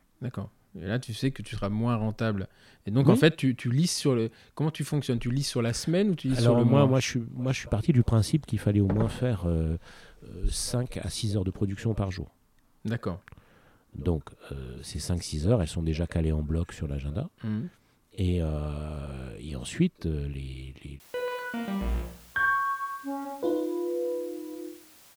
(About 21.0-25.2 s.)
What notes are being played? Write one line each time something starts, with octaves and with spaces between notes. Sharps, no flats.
B4
F#6
A#3
G3
A#1
C#6 G6
C#4
D#4 F4 B4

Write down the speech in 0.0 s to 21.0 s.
D'accord. Et là, tu sais que tu seras moins rentable. Et donc, Oui. en fait, tu, tu lises sur le. Comment tu fonctionnes? Tu lises sur la semaine ou tu lises sur Alors le moi, mois? moi, je suis, moi, je suis parti du principe qu'il fallait au moins faire euh, 5 à 6 heures de production par jour. D'accord. Donc euh, ces 5-6 heures, elles sont déjà calées en bloc sur l'agenda. Mhm. Et, euh, et ensuite, euh, les,